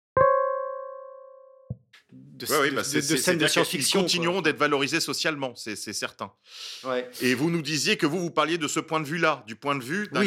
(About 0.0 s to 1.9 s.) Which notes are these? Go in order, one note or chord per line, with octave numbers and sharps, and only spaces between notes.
C5 C#5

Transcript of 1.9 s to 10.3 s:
de, Ouais, de- bah, de- science-fiction. continueront d'être valorisés socialement, c'est certain. Ouais, Et vous nous disiez que vous, vous parliez de ce point de vue-là, du point de vue d'un Oui.